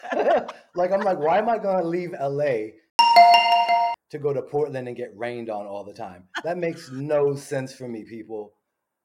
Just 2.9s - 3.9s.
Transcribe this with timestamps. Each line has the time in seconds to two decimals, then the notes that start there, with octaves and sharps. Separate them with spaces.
2.99 A#5
3.16 F5
3.34 A#5
3.52 A#5
3.69 F5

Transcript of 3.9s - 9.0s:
to go to Portland and get rained on all the time? That makes no sense for me, people.